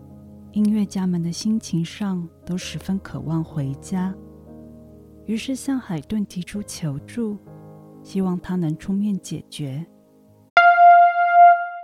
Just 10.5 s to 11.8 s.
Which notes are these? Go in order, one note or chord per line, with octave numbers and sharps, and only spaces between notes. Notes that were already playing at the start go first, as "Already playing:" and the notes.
F5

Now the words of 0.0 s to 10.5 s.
音乐家们的心情上都十分渴望回家，于是向海顿提出求助，希望他能出面解决。